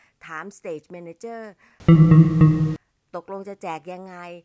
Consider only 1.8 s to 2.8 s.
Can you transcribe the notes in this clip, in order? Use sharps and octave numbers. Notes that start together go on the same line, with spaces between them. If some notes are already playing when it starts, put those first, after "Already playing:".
E3
D#3
D#3
E3
D#3